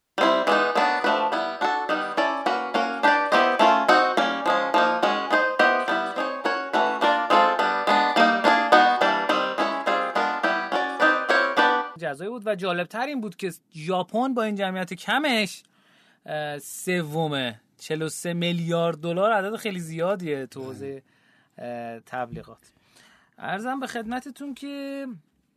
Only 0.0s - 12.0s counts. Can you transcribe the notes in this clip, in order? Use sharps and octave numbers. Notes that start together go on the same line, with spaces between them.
G3 C4 E4
E3 G#3 B3 D#4
D#3 F#3 B3 D4
F3 A3 D4 F#4 B4
G3 B3 E4
D4 F#4 A4
D#3 G3 B3 D#4
C#4 E4 A4 D5
A#3 C#4 F#4 B4
A#3 C#4 F#4 A#4
D4 G4 B4 D5
B3 E4 G4 C5 D#5
A3 C#4 F4 A#4
C4 D#4 F#4
G3 A#3 C#4
F3 G#3 C#4
F3 A#3 D#4
D#3 G#3 C#4 F#4
B3 D#4 G#4 C5 D#5
B3 E4 G4 C5 D#5
G3 B3 E4
C4 D#4 G#4 C#5
C#4 F#4 A#4 C#5
E3 A3 C#4 F#4 B4
A#3 D4 F4 A#4 D5
G#3 C4 F4 A4
G3 B3 D4
G#3 B3 D4
G3 A#3 D#4
A#3 D4 F4 G#4
G#3 B3 D#4 F#4
E3 G3 A#3 D4
D#3 G3 C4
G#3 C#4 E4 G#4 C#5
D#3 G3 C4 F4 G#4
G#3 B3 D4 F4 A#4
G3 B3 E4 G4
C#4 F#4 A4 D5
C4 D#4 G4 B4 D5
C4 E4 G4 A#4 C#5
B3 D4 G4 B4 D5